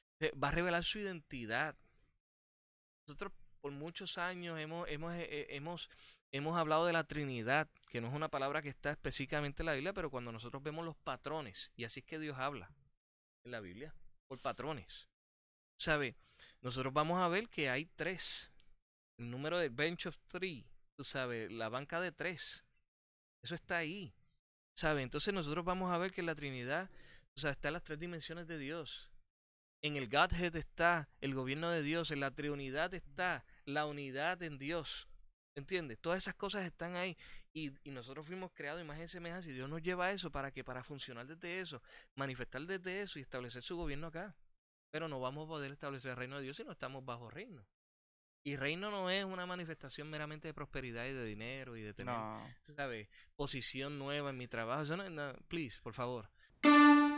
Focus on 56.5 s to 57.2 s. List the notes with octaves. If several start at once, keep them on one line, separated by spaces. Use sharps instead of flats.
D4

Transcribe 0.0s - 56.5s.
eh, va a revelar su identidad. Nosotros por muchos años hemos hemos hemos hemos hablado de la Trinidad, que no es una palabra que está específicamente en la Biblia, pero cuando nosotros vemos los patrones, y así es que Dios habla en la Biblia, por patrones. ¿Sabe? Nosotros vamos a ver que hay tres. El número de bench of three. Tú sabes, la banca de tres. Eso está ahí. ¿Sabe? Entonces nosotros vamos a ver que en la Trinidad, o sea, están las tres dimensiones de Dios. En el Godhead está el gobierno de Dios, en la Trinidad está la unidad en Dios. ¿Entiendes? Todas esas cosas están ahí. Y, y nosotros fuimos creados imagen y semejanza. Y Dios nos lleva a eso para que, para funcionar desde eso, manifestar desde eso y establecer su gobierno acá. Pero no vamos a poder establecer el reino de Dios si no estamos bajo reino. Y reino no es una manifestación meramente de prosperidad y de dinero y de tener, No. ¿sabes? Posición nueva en mi trabajo. Eso no, no, please, por favor.